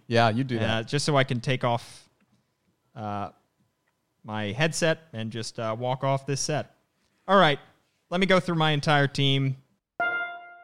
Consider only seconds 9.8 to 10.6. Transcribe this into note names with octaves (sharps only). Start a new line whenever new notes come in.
F5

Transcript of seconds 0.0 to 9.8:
Yeah, you do uh, that. just so I can take off uh, my headset and just uh, walk off this set. All right. let me go through my entire team.